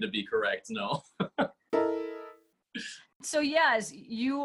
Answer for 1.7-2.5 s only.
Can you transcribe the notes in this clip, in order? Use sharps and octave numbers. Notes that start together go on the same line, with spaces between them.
E4 A4 A#4 D#5